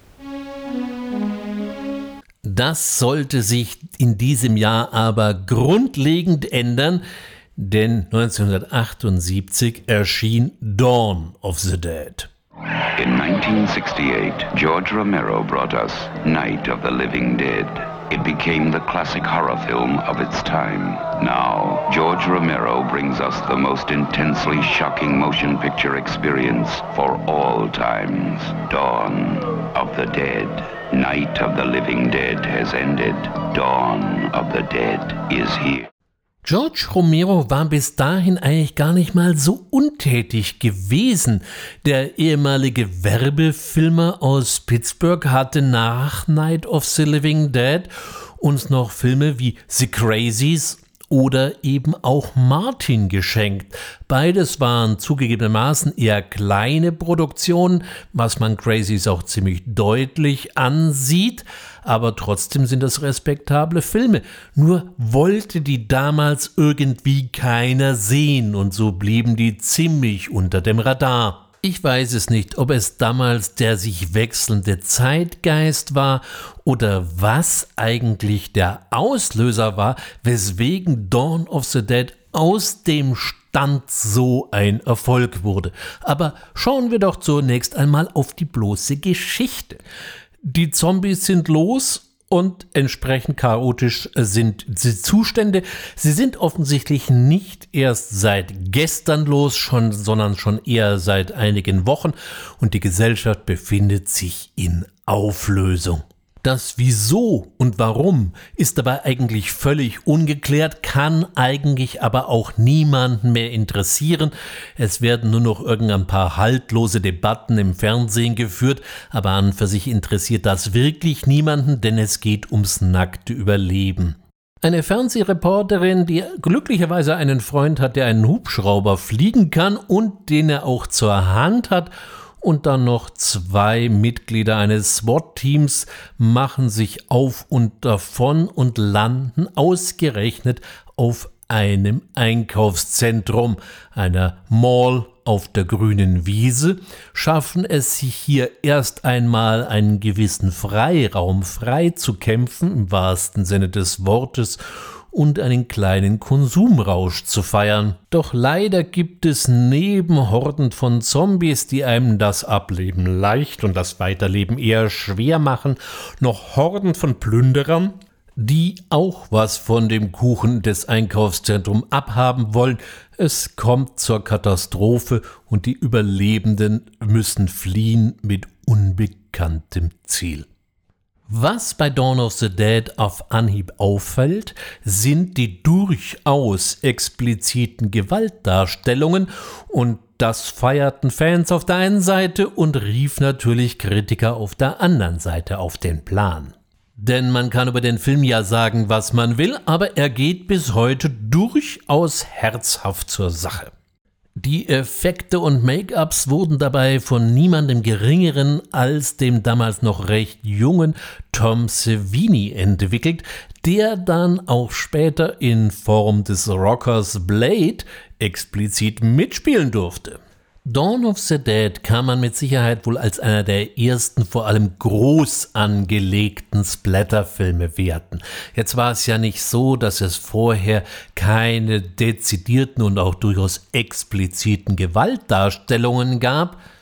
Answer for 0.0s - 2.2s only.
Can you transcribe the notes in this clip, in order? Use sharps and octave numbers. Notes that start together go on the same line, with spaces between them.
C#4
B3
G#3
C#4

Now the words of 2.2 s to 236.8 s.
Das sollte sich in diesem Jahr aber grundlegend ändern, denn 1978 erschien Dawn of the Dead. In 1968, George Romero brought us Night of the Living Dead. It became the classic horror film of its time. Now, George Romero brings us the most intensely shocking motion picture experience for all times. Dawn of the Dead. Night of the Living Dead has ended. Dawn of the Dead is here. George Romero war bis dahin eigentlich gar nicht mal so untätig gewesen. Der ehemalige Werbefilmer aus Pittsburgh hatte nach Night of the Living Dead uns noch Filme wie The Crazies oder eben auch Martin geschenkt. Beides waren zugegebenermaßen eher kleine Produktionen, was man Crazies auch ziemlich deutlich ansieht, aber trotzdem sind das respektable Filme. Nur wollte die damals irgendwie keiner sehen und so blieben die ziemlich unter dem Radar. Ich weiß es nicht, ob es damals der sich wechselnde Zeitgeist war oder was eigentlich der Auslöser war, weswegen Dawn of the Dead aus dem Stand so ein Erfolg wurde. Aber schauen wir doch zunächst einmal auf die bloße Geschichte. Die Zombies sind los und entsprechend chaotisch sind die Zustände. Sie sind offensichtlich nicht erst seit gestern los, schon, sondern schon eher seit einigen Wochen und die Gesellschaft befindet sich in Auflösung. Das Wieso und Warum ist dabei eigentlich völlig ungeklärt, kann eigentlich aber auch niemanden mehr interessieren. Es werden nur noch irgendein paar haltlose Debatten im Fernsehen geführt, aber an für sich interessiert das wirklich niemanden, denn es geht ums nackte Überleben. Eine Fernsehreporterin, die glücklicherweise einen Freund hat, der einen Hubschrauber fliegen kann und den er auch zur Hand hat und dann noch zwei Mitglieder eines SWAT-Teams machen sich auf und davon und landen ausgerechnet auf einem Einkaufszentrum, einer Mall auf der grünen Wiese, schaffen es sich hier erst einmal einen gewissen Freiraum frei zu kämpfen, im wahrsten Sinne des Wortes, und einen kleinen Konsumrausch zu feiern. Doch leider gibt es neben Horden von Zombies, die einem das Ableben leicht und das Weiterleben eher schwer machen, noch Horden von Plünderern, die auch was von dem Kuchen des Einkaufszentrums abhaben wollen. Es kommt zur Katastrophe und die Überlebenden müssen fliehen mit unbekanntem Ziel. Was bei Dawn of the Dead auf Anhieb auffällt, sind die durchaus expliziten Gewaltdarstellungen und das feierten Fans auf der einen Seite und rief natürlich Kritiker auf der anderen Seite auf den Plan. Denn man kann über den Film ja sagen, was man will, aber er geht bis heute durchaus herzhaft zur Sache. Die Effekte und Make-ups wurden dabei von niemandem geringeren als dem damals noch recht jungen Tom Savini entwickelt, der dann auch später in Form des Rockers Blade explizit mitspielen durfte. Dawn of the Dead kann man mit Sicherheit wohl als einer der ersten, vor allem groß angelegten Splatterfilme werten. Jetzt war es ja nicht so, dass es vorher keine dezidierten und auch durchaus expliziten Gewaltdarstellungen gab,